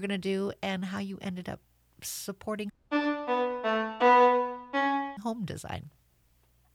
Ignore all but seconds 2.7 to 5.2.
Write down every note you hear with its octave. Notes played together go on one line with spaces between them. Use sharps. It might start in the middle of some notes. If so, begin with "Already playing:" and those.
D4
B3
A3
B3
C#4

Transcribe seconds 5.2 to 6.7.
home design.